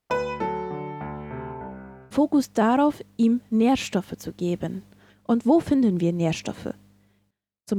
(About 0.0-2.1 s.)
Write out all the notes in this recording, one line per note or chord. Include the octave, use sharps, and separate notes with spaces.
D2 B4
F#3 A4
D3
D2
C3
C2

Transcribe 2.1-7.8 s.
Fokus darauf, ihm Nährstoffe zu geben. Und wo finden wir Nährstoffe? Zum